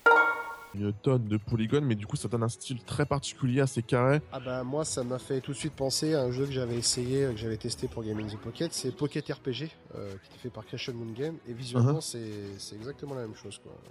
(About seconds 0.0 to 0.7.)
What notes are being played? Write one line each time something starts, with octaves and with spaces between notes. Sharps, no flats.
A#4
A#5
C#6